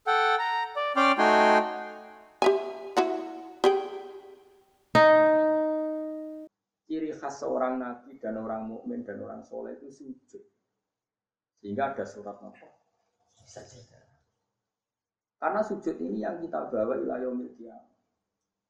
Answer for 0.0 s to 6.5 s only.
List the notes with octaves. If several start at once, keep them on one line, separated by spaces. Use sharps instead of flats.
A4 F#5 G5
A#5
D5
C#4 D5 G5 C6 D6 F6
A3 D#4 F#4 G5 G#5 C6
G4 E5 G#5
E4 F#4 F#5
G4 G#4 G5
D#4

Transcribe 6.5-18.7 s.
Ciri khas seorang nabi dan orang mukmin dan orang soleh itu sujud. Sehingga ada surat nopo saja. Karena sujud ini yang kita bawa ilayah kiamat.